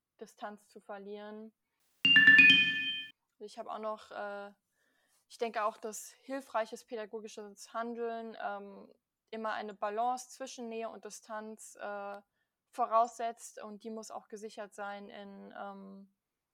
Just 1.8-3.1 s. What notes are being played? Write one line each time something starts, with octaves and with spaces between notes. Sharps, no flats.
F7
A6
A6
D#7
G7